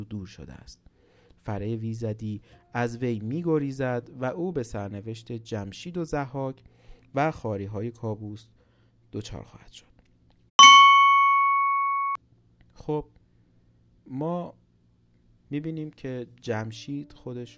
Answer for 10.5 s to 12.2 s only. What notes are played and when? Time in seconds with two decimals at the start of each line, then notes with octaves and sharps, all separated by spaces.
10.59 C#6 C#7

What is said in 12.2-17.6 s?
خب ما می‌بینیم که جمشید خودش